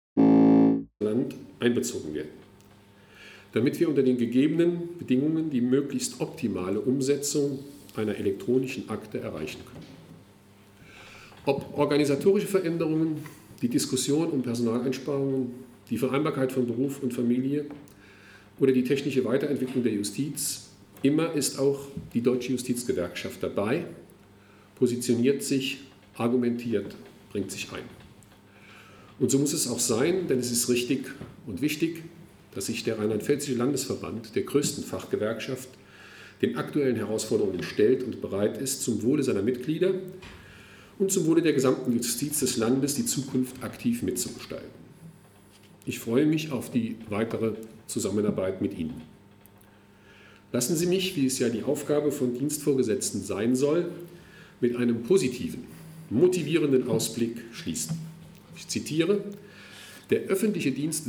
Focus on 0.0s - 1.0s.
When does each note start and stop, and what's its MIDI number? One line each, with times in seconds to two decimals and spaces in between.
0.17 0.77 33